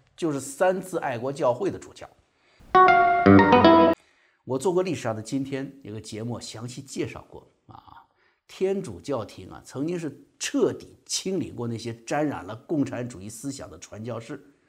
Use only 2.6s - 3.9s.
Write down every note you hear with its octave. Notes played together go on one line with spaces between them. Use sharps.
F#4
F5
G2
A#5
B3
E4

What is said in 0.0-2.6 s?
就是三自爱国教会的主教。